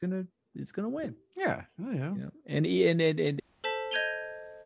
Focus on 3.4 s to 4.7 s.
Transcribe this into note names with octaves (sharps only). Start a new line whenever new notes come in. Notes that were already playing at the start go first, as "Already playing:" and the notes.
A4 C5 A5 B6
D#5 G6 G#6 D#7 F7 G7